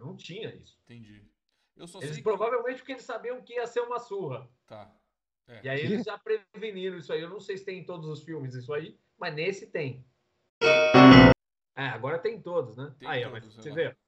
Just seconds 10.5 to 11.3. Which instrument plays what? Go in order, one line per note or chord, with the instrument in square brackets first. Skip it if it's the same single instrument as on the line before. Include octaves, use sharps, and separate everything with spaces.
[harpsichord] D#4 F#4 A#4
[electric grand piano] C3 F#4 [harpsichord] G3 C4 D4
[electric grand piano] A#1 [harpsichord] B3 C4 B4